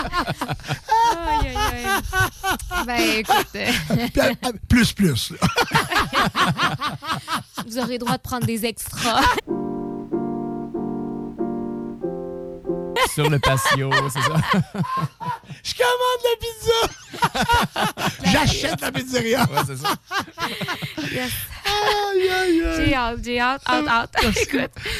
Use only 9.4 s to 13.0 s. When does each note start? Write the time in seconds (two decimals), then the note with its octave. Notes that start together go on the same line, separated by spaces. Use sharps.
9.47 D3 G3 A#3 F4
10.11 D3 G3 A#3 F4
10.74 D3 G3 A#3 F4
11.37 D3 G3 A#3 F4
12.01 F3 C4 G4
12.65 F3 C4 G4